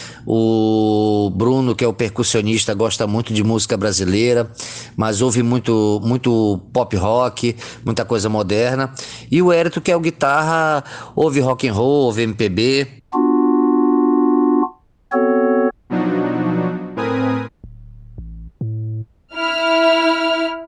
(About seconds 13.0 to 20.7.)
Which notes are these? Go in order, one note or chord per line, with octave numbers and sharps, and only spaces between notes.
B3 D4 F4 F#4
B3 C4 F#4 A4 C#5
B2 F3 F#3 D4 D#4 F#4
A2 C4 A#4 B4 G#5 D#6
D1
A1
A2
E4 F6